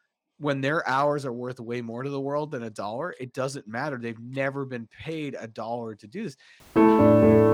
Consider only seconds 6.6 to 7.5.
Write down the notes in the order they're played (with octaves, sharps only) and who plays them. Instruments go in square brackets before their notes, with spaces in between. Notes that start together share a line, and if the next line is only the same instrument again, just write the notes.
[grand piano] A3 [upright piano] E4
[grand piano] A2 [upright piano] D4
[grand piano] A2 [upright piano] A3